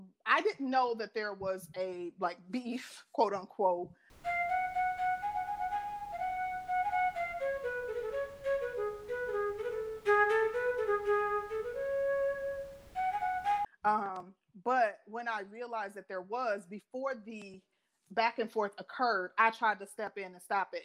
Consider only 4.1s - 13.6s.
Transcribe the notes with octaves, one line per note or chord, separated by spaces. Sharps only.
F5
F#5
F#5
F#5
G#5
F#5
G#5
F#5
G#5
F5
F#5
F#5
G#5
F#5
F5
C#5
B4
A4
B4
A4
C#5
C#5
B4
G#4
B4
A4
G#4
A4
B4
A4
G#4
A4
B4
A4
G#4
G#4
A4
B4
C#5
F#5
G#5
F#5
G#5